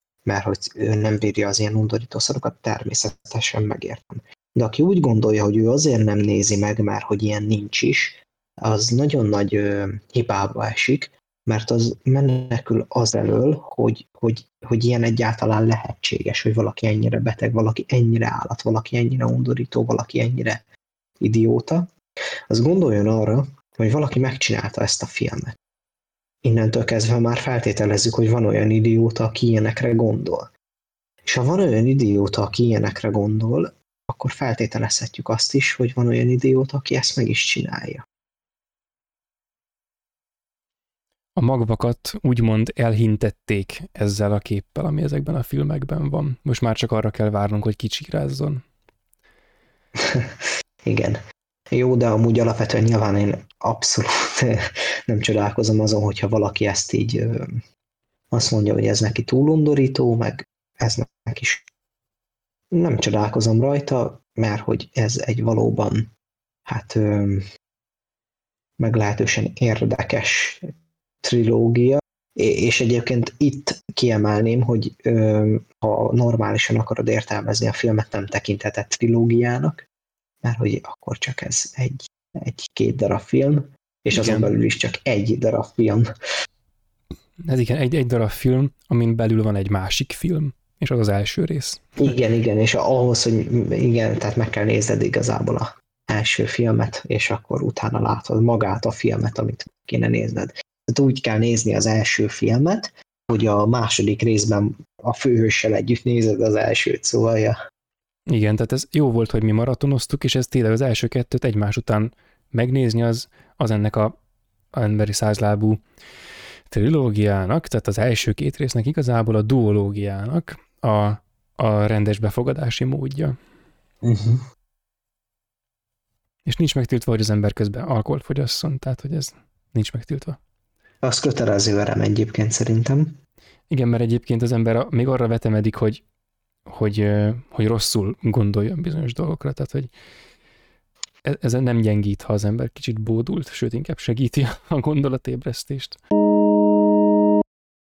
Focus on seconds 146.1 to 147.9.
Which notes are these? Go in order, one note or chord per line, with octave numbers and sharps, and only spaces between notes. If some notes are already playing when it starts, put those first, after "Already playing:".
G#3 D#4